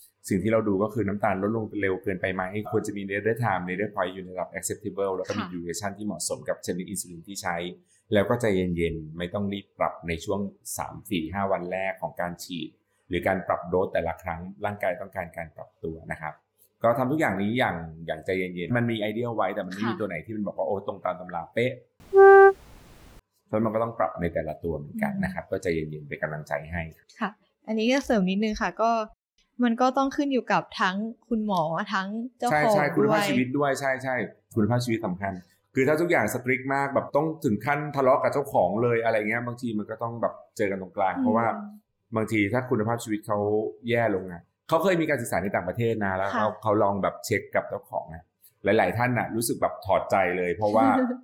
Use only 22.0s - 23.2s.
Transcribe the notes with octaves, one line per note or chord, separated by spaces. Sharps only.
G4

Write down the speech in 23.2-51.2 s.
เพราะมันก็ต้องปรับในแต่ละตัวเหมือนกันนะครับ ก็ใจเย็นๆเป็นกำลังใจให้ค่ะอันนี้ก็เสริมนิดนึงค่ะก็มันก็ต้องขึ้นอยู่กับทั้งคุณหมอทั้งเจ้าใช่ของใช่คุณด้วภาพยชีวิตด้วยใช่ใช่คุณภาพชีวิตสำคัญคือถ้าทุกอย่างสตริกมากแบบต้องถึงขั้นทะเลาะกับเจ้าของเลยอะไรเงี้ยบางทีมันก็ต้องแบบเจอกันตรงกลางอืมเพราะว่าบางทีถ้าคุณภาพชีวิตเขาแย่ลงอะเขาเคยมีการศึกษาในต่างประเทศนะแล้วเขาเขาลองแบบเช็คกับเจ้าของนะหลาย ๆ ท่านน่ะ รู้สึกแบบถอดใจเลย เพราะว่า